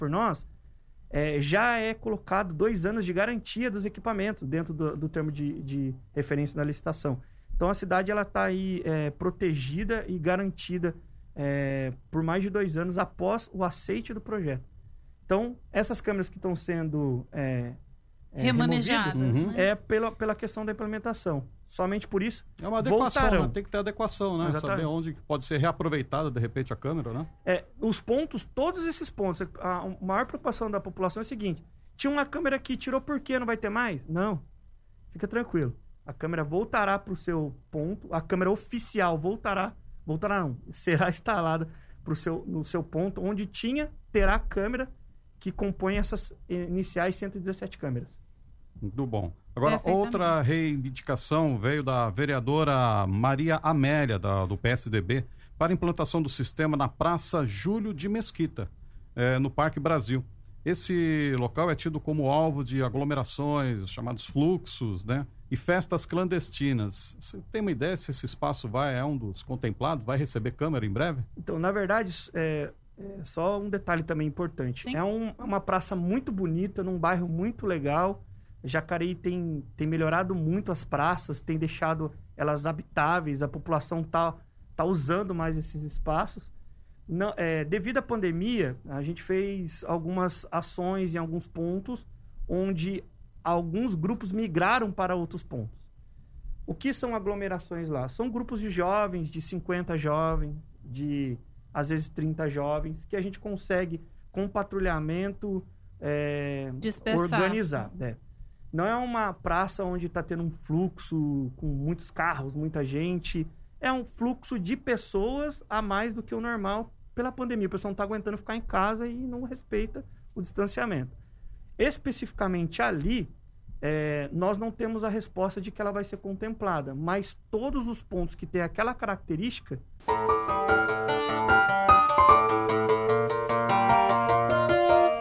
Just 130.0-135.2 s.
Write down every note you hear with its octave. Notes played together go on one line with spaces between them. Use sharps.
A2 A#5
A2 D6
G3 D#6
A2 F6
A2
D4
A2
G3 F6
G3
D4 D#6
D4
C6
A2 D6
A2
A2
A2
A#2
A#2
A#2
G3
A#3 A#5
A#2
A#2 F5
F4 D#5
F4 D5
A#3 D#5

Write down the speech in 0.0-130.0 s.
por nós, é, já é colocado dois anos de garantia dos equipamentos dentro do, do termo de, de referência da licitação. Então a cidade ela está aí é, protegida e garantida é, por mais de dois anos após o aceite do projeto. Então essas câmeras que estão sendo é, é remanejadas uhum. né? é pela, pela questão da implementação. Somente por isso é uma adequação, né? tem que ter adequação, né? Exatamente. Saber onde pode ser reaproveitada de repente a câmera, né? É, os pontos, todos esses pontos, a maior preocupação da população é o seguinte: tinha uma câmera que tirou por quê? Não vai ter mais? Não. Fica tranquilo a câmera voltará para o seu ponto, a câmera oficial voltará, voltará não, será instalada pro seu, no seu ponto, onde tinha, terá a câmera que compõe essas iniciais 117 câmeras. Muito bom. Agora, outra reivindicação veio da vereadora Maria Amélia, da, do PSDB, para implantação do sistema na Praça Júlio de Mesquita, é, no Parque Brasil. Esse local é tido como alvo de aglomerações, chamados fluxos, né? E festas clandestinas. Você tem uma ideia se esse espaço vai é um dos contemplados, vai receber câmera em breve? Então, na verdade, é, é só um detalhe também importante. Sim. É um, é uma praça muito bonita, num bairro muito legal. Jacareí tem, tem melhorado muito as praças, tem deixado elas habitáveis, a população está tá usando mais esses espaços. Não, é, devido à pandemia, a gente fez algumas ações em alguns pontos onde alguns grupos migraram para outros pontos. O que são aglomerações lá? São grupos de jovens, de 50 jovens, de às vezes 30 jovens, que a gente consegue, com patrulhamento, é, organizar. É. Não é uma praça onde está tendo um fluxo com muitos carros, muita gente. É um fluxo de pessoas a mais do que o normal pela pandemia. O pessoal não está aguentando ficar em casa e não respeita o distanciamento. Especificamente ali, é, nós não temos a resposta de que ela vai ser contemplada, mas todos os pontos que têm aquela característica,